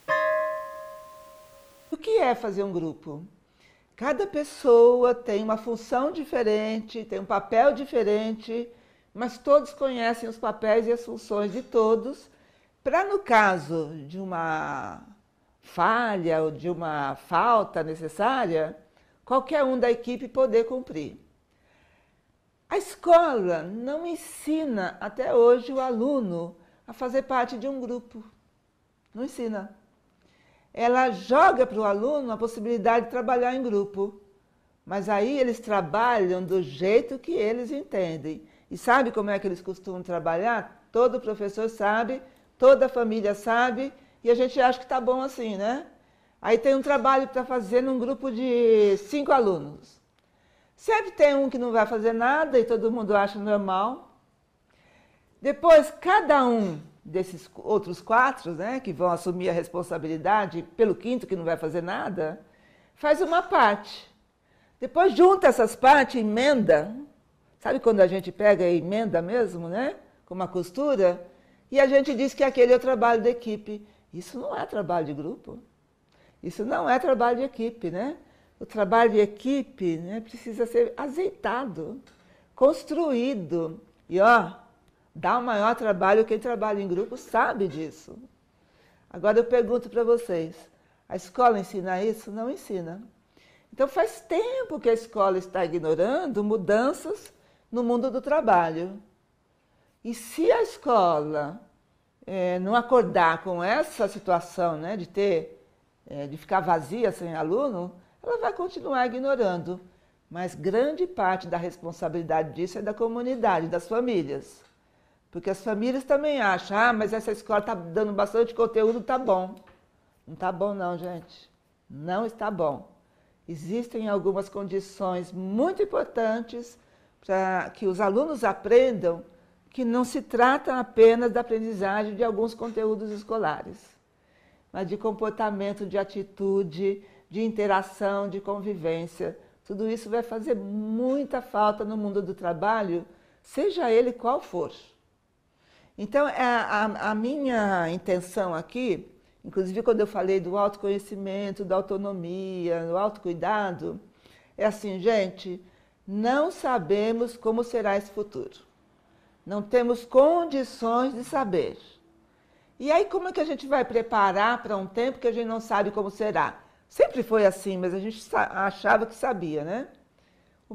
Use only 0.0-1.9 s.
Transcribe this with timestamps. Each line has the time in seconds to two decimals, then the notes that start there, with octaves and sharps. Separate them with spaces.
0.08 C#5 D#5 C6 G#6 A6 B6